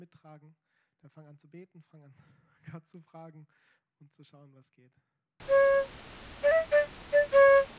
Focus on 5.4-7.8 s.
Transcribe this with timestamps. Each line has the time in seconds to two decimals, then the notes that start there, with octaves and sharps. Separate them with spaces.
5.49 C#5
6.43 D5
6.51 E5
6.72 D5
7.13 D5
7.33 C#5